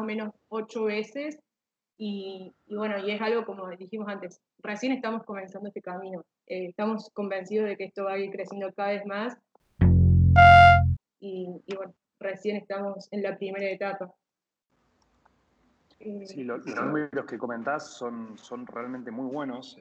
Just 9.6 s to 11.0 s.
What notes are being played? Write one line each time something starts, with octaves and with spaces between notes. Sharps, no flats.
F1
F5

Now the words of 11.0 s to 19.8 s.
y, y bueno, recién estamos en la primera etapa. Sí, los, números que comentás son, son realmente muy buenos.